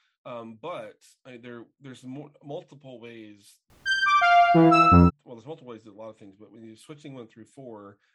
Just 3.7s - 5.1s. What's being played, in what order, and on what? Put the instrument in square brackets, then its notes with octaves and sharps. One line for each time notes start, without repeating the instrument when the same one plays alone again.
[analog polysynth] G6
D6
F5
E3
E6
F2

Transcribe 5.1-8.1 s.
Well, there's multiple ways to a lot of things. But when you're switching one through four,